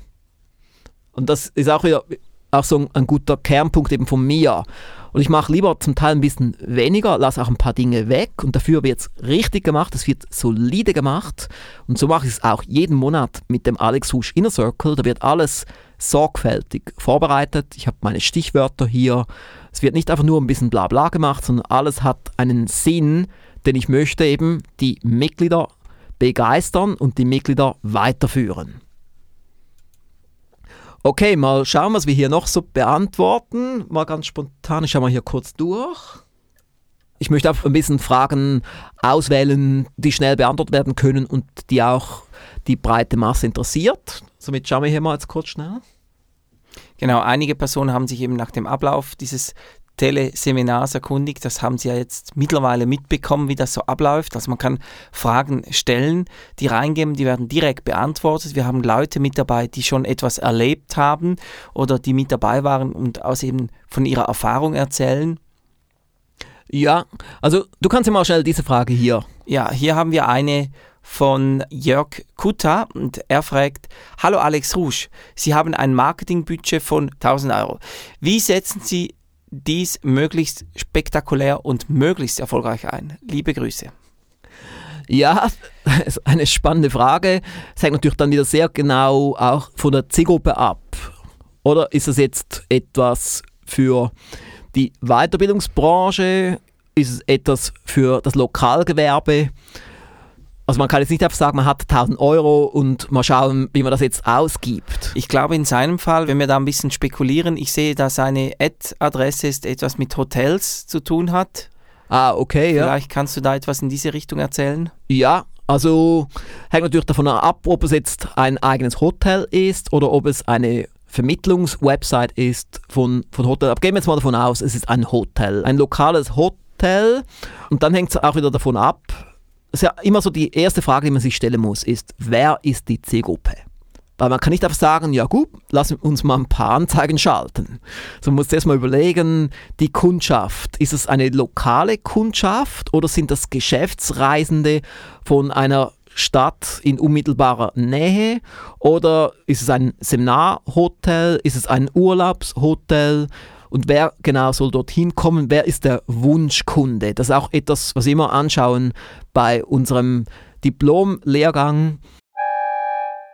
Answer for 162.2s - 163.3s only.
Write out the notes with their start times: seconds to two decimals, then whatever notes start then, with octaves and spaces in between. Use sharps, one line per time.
162.36 D5 G5 G#5